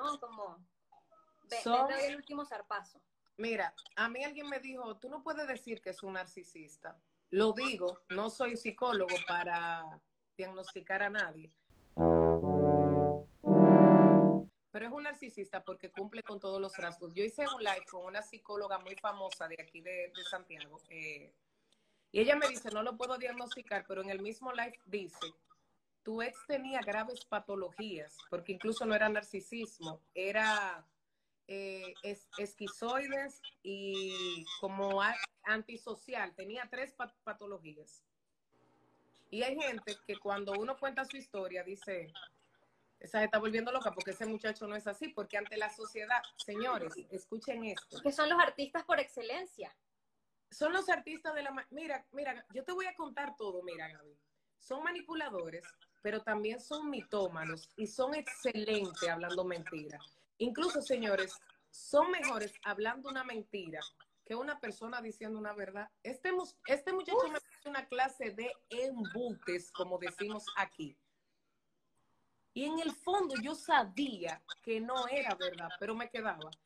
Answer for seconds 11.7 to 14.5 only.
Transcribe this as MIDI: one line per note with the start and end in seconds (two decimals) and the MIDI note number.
11.98 12.34 40
12.41 13.18 42
12.41 13.18 50
13.47 14.37 51
13.47 14.37 54
13.47 14.37 55
13.47 14.37 58
13.47 14.37 62
13.47 14.37 64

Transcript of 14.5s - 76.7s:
pero es un narcisista porque cumple con todos los rasgos. Yo hice un live con una psicóloga muy famosa de aquí de, Santiago, eh, y ella me dice, no lo puedo diagnosticar, pero en el mismo live dice, tu ex tenía graves patologías, porque incluso no era narcisismo, era eh, es, esquizoides y como antisocial. Tenía tres patologías. Y hay gente que cuando uno cuenta su historia dice, esa se está volviendo loca porque ese muchacho no es así, porque ante la sociedad, señores, escuchen esto. Que son los artistas por excelencia. Son los artistas de la... Mira, mira, yo te voy a contar todo, mira, Gaby. Son manipuladores, pero también son mitómanos y son excelentes hablando mentiras. Incluso, señores, son mejores hablando una mentira que una persona diciendo una verdad. Este, este muchacho me hace una clase de embutes, como decimos aquí. Y en el fondo yo sabía que no era verdad, pero me quedaba.